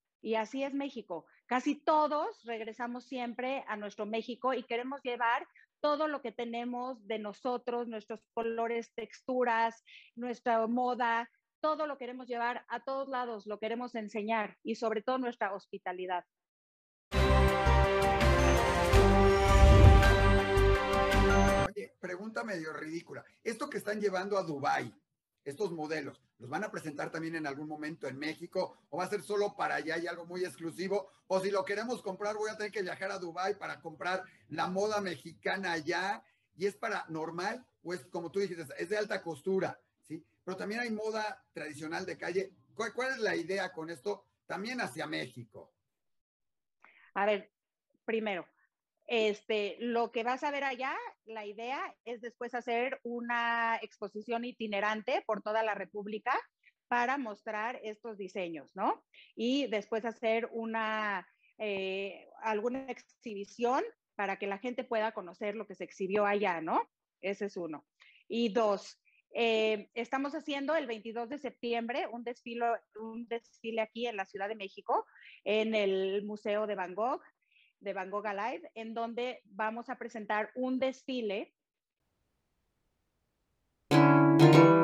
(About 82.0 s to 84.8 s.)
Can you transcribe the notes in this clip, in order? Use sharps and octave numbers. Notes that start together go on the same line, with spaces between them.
D3 C#4 E4
D3 D#3 F4
E3 G3 C#6